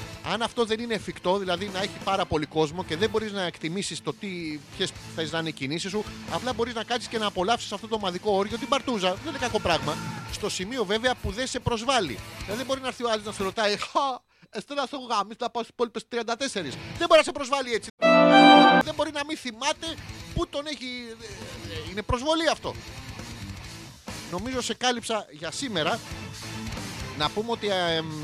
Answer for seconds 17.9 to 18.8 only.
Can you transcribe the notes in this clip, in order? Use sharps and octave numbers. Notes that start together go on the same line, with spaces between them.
F3 B3 D4 E5
G5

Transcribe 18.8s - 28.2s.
Δεν μπορεί να μην θυμάται πού τον έχει. ε, ε, Είναι προσβολή αυτό. Νομίζω σε κάλυψα για σήμερα. Να πούμε ότι ε,